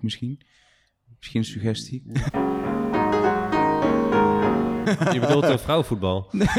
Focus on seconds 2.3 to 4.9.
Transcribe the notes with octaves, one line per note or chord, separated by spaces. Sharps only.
C#2 C#3 F#3
D#2 C#3 G#3
G#2 F#3 D#4
G#4
G#2 F#3 F#4
F#2 D#3 G#3 D#4
D#2 D#3 G#3 C#4
G#2 D#3 G#3 A#4
D#2 C#3 F#3 G#4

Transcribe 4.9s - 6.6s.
Je bedoelt een vrouwenvoetbal.